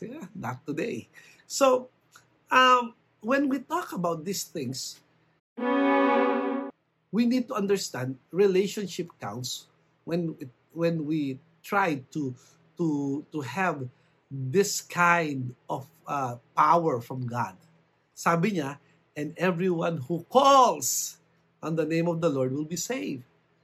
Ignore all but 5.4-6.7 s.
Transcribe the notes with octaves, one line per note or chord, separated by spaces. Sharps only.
B3 C#4 G4